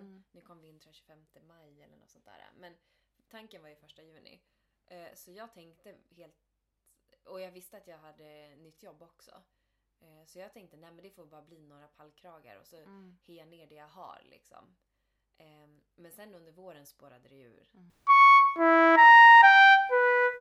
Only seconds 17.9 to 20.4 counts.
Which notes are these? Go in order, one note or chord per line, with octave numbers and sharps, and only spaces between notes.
C#6
E4
A#5
G5
B4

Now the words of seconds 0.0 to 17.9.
Mm. Nu kom vintern 25 maj eller något sånt där. Men tanken var ju första juni. Eh, Så jag tänkte helt... Och jag visste att jag hade nytt jobb också. Eh, Så jag tänkte, nej men det får bara bli några pallkragar och så Mm. heja ner det jag har liksom. Ehm, Men sen under våren spårade det ur Mm.